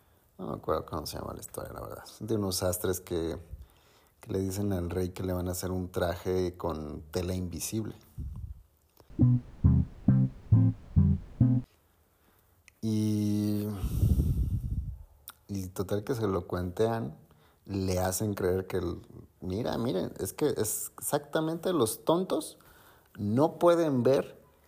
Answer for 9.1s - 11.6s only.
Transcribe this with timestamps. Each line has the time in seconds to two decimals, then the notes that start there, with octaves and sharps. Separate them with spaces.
9.19 B2 B3 D4
9.64 E2 C3 G3
10.08 C3 G3 C4
10.52 A2 F3 C4
10.96 F2 D3 G3
11.40 B2 A3 C4